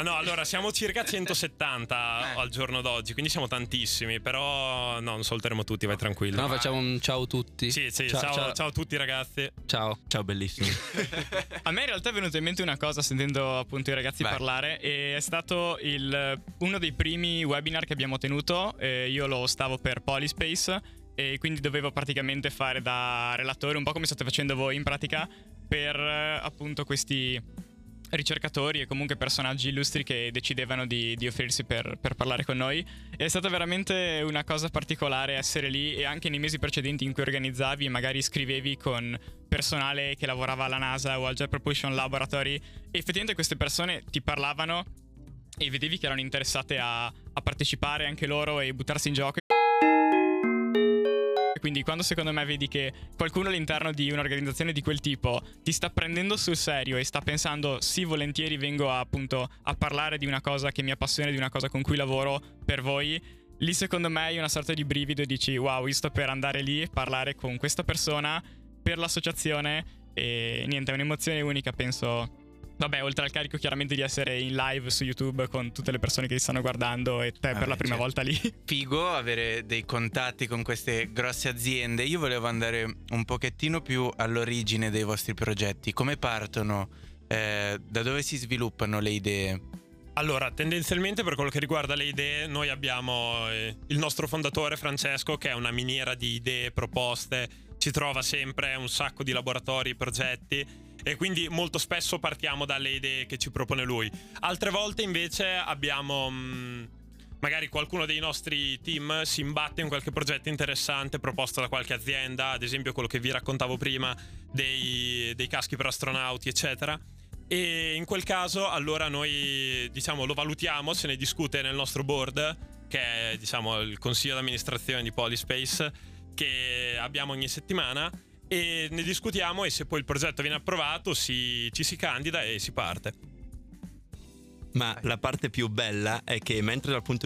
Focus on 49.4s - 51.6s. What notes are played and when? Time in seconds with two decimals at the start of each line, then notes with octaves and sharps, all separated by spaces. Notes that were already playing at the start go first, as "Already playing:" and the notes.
49.50 A#4 G#5
49.81 D#4 G#5
50.12 F#4
50.43 A#3
50.75 G#4
51.05 C#5
51.37 F#5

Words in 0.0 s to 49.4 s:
Ah, no, allora siamo circa 170 Eh. al giorno d'oggi, quindi siamo tantissimi, però no, non saluteremo tutti, vai tranquillo. No, facciamo un ciao a tutti. Sì, sì, ciao, ciao, a tutti ragazzi. Ciao. Ciao bellissimo. A me in realtà è venuta in mente una cosa sentendo appunto i ragazzi Vai. parlare e è stato il- uno dei primi webinar che abbiamo tenuto, eh, io lo stavo per Polyspace e quindi dovevo praticamente fare da relatore, un po' come state facendo voi in pratica, per eh, appunto questi ricercatori e comunque personaggi illustri che decidevano di, di offrirsi per, per parlare con noi. È stata veramente una cosa particolare essere lì e anche nei mesi precedenti in cui organizzavi e magari scrivevi con personale che lavorava alla NASA o al Jet Propulsion Laboratory effettivamente queste persone ti parlavano e vedevi che erano interessate a, a, partecipare anche loro e buttarsi in gioco.